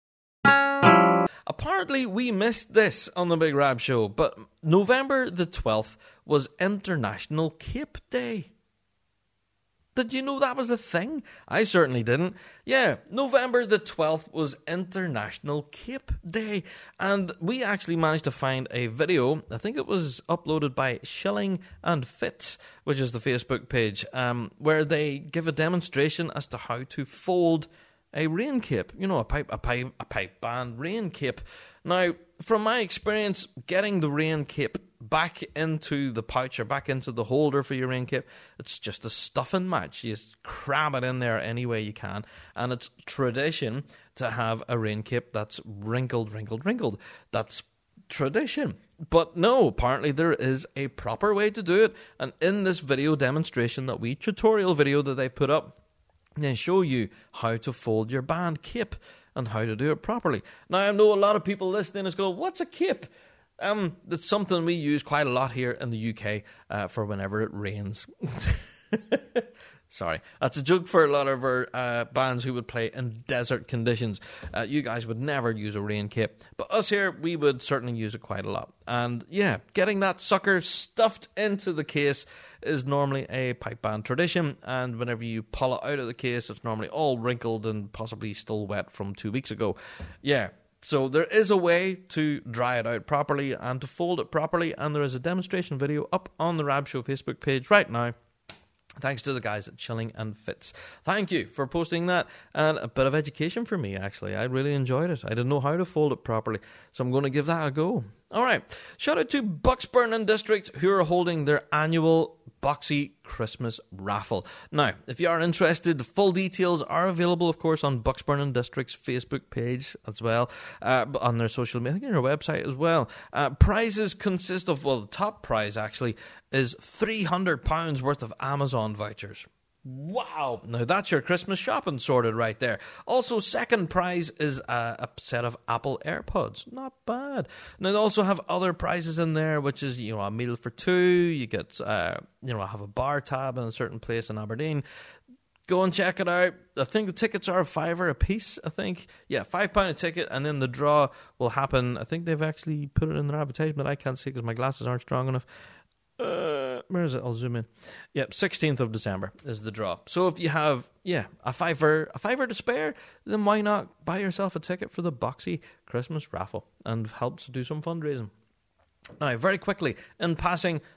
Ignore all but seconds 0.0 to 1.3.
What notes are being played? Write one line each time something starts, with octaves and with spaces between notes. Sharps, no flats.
C#4 C#5
F3 G3 E4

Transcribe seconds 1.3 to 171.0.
apparently we missed this on the Big Rab Show, but November the 12th was International Cape Day. Did you know that was a thing? I certainly didn't. Yeah, November the 12th was International Cape Day, and we actually managed to find a video. I think it was uploaded by Shilling and Fits, which is the Facebook page, um, where they give a demonstration as to how to fold a rain cape. You know, a pipe, a pipe, a pipe band rain cape. Now, from my experience, getting the rain cape back into the pouch or back into the holder for your rain cape, it's just a stuffing match. You just cram it in there any way you can, and it's tradition to have a rain cape that's wrinkled, wrinkled, wrinkled. That's tradition. But no, apparently there is a proper way to do it, and in this video demonstration that we tutorial video that they've put up then show you how to fold your band cape and how to do it properly. Now, I know a lot of people listening is going, What's a cape? Um, that's something we use quite a lot here in the UK uh, for whenever it rains. Sorry, that's a joke for a lot of our uh, bands who would play in desert conditions. Uh, you guys would never use a rain cape, but us here, we would certainly use it quite a lot. And yeah, getting that sucker stuffed into the case is normally a pipe band tradition. And whenever you pull it out of the case, it's normally all wrinkled and possibly still wet from two weeks ago. Yeah, so there is a way to dry it out properly and to fold it properly, and there is a demonstration video up on the Rab Show Facebook page right now Thanks to the guys at Chilling and Fits. Thank you for posting that and a bit of education for me, actually. I really enjoyed it. I didn't know how to fold it properly, so I'm going to give that a go. All right. Shout out to Bucksburn and District who are holding their annual Boxy Christmas raffle. Now, if you are interested, the full details are available, of course, on Bucksburn and District's Facebook page as well, uh, on their social media, and their website as well. Uh, prizes consist of, well, the top prize actually is £300 worth of Amazon vouchers. Wow! Now that's your Christmas shopping sorted right there. Also, second prize is a, a, set of Apple AirPods. Not bad. Now they also have other prizes in there, which is you know a meal for two. You get uh, you know I have a bar tab in a certain place in Aberdeen. Go and check it out. I think the tickets are a fiver a piece. I think yeah, five pound a ticket, and then the draw will happen. I think they've actually put it in their advertisement. I can't see because my glasses aren't strong enough. Uh, where is it? I'll zoom in. Yep, sixteenth of December is the draw. So if you have yeah a fiver a fiver to spare, then why not buy yourself a ticket for the Boxy Christmas raffle and help to do some fundraising. Now, very quickly, in passing,